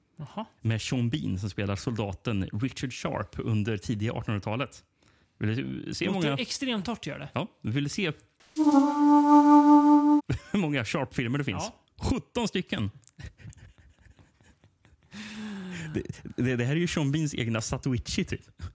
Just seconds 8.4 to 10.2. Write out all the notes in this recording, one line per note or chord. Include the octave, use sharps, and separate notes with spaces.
D#4
D4
C#4
D4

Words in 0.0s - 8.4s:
Med Sean Bean som spelar soldaten Richard Sharp under tidiga 1800-talet. Vill du se Låter många, extremt torrt gör det. ja, vill du se